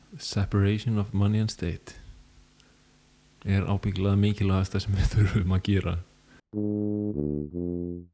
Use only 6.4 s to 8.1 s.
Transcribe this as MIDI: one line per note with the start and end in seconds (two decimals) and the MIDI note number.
6.54 7.12 44
7.14 7.44 38
7.52 8.01 41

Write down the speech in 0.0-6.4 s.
separation of money and state er ábyggilega mikilvægast sem við þurfum að gera